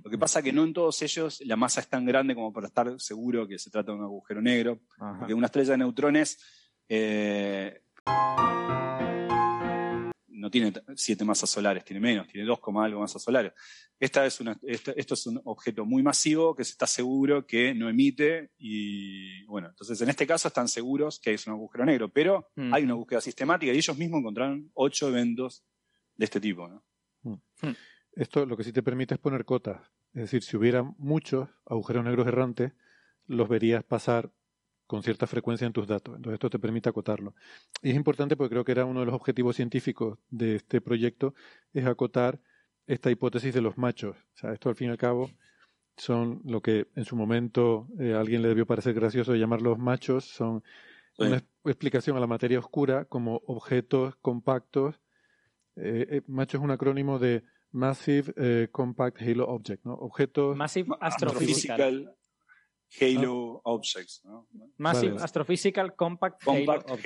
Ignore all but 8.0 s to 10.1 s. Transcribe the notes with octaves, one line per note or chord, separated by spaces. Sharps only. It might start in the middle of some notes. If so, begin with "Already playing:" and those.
C3 G#5 C6
F3 A#3 A#5 D6
C3
F3 A#3
A#2 G#5 C6
F3 A#3
A#2